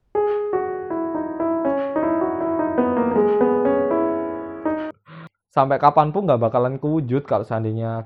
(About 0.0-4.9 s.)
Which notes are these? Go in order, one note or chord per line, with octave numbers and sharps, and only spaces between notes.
G#4
F#4
E4
D#4
E4
C#4
D#4
E4
F#4
E4
D#4
B3
A#3
A#3
G#3
B3
C#4
E4
D#4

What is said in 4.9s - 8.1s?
Sampai kapan pun nggak bakalan kewujud kalau seandainya